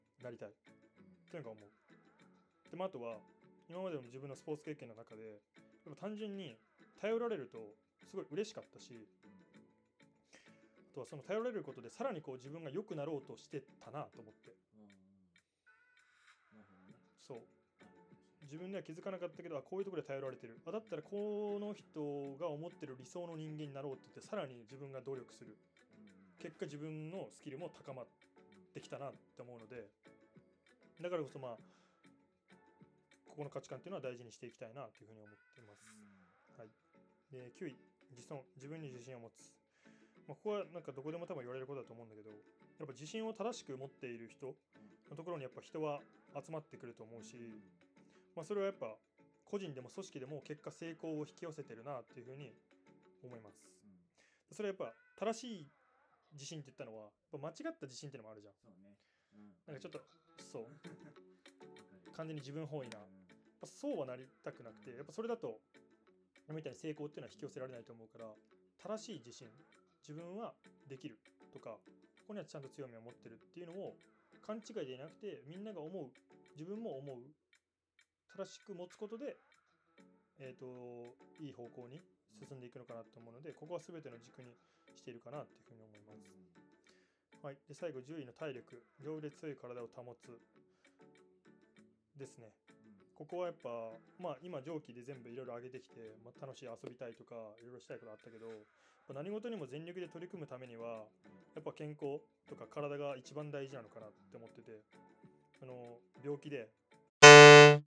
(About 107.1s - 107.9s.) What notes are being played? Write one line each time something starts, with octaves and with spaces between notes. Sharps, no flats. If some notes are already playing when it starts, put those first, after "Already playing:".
D3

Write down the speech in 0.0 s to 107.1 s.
なりたい。っていうのが思う。でもあとは今までの自分のスポーツ経験の中で単純に頼られるとすごい嬉しかったしあとはその頼られることでさらにこう自分が良くなろうとしてたなと思って。そう。自分では気づかなかったけどあこういうところで頼られてる。あだったらこの人が思ってる理想の人間になろうって言ってさらに自分が努力する。結果自分のスキルも高まってきたなって思うのでだからこそまあここの価値観っていうのは大事にしていきたいなというふうに思っています。はい、で9位 自尊自分に自信を持つ、まあ、ここはなんかどこでも多分言われることだと思うんだけどやっぱ自信を正しく持っている人のところにやっぱ人は集まってくると思うし、まあ、それはやっぱ個人でも組織でも結果成功を引き寄せてるなっていうふうに思います。それはやっぱ正しい自信って言ったのはやっぱ間違った自信っていうのもあるじゃん。そうね。うん、なんかちょっとそう。完全に自分本位な、ぱそうはなりたくなくてやっぱそれだとみたいに成功っていうのは引き寄せられないと思うから正しい自信自分はできるとかここにはちゃんと強みを持ってるっていうのを勘違いでなくてみんなが思う自分も思う正しく持つことでえっ、ー、といい方向に進んでいくのかなと思うのでここは全ての軸にしているかなっていうふうに思います。はい、で最後10位の体力丈夫で強い体を保つ ですね。ここはやっぱまあ今上記で全部いろいろ上げてきて、まあ、楽しい遊びたいとかいろいろしたいことあったけど何事にも全力で取り組むためにはやっぱ健康とか体が一番大事なのかなって思っててあの病気で